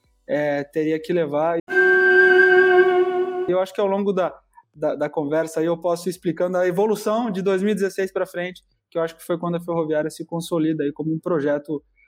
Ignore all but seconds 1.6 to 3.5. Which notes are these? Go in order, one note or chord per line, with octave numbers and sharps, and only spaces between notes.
F#4 G6